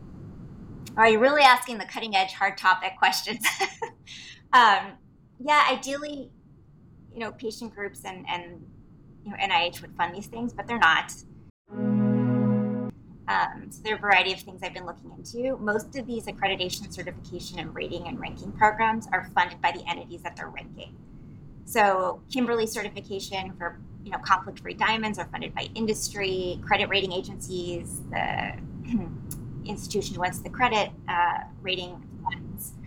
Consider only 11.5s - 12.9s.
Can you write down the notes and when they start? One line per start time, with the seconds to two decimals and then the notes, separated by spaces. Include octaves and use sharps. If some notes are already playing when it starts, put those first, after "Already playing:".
11.71 B2 G#3 B3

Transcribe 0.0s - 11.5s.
Are you really asking the cutting edge, hard topic questions? Um, yeah, ideally, you know, patient groups and, and you know, NIH would fund these things, but they're not.